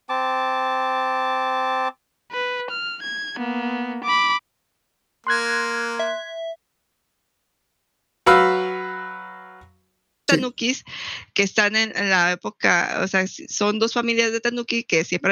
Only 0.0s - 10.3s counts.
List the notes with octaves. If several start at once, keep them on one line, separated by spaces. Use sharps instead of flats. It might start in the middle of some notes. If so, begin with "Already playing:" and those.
C4 A5 D6
B4
F6
G#6
A#3 B3
B5 D6
A#3 C6 F#6 G#6
E5
F#3 F#4 B4 F5 B5 E6